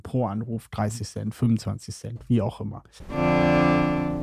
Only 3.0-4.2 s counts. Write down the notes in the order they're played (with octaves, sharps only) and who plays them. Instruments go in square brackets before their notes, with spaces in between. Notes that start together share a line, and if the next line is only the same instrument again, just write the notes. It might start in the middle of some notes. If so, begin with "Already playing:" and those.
[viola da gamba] F2 D3 D4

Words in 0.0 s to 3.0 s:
Pro Anruf 30 Cent, 25 Cent, wie auch immer.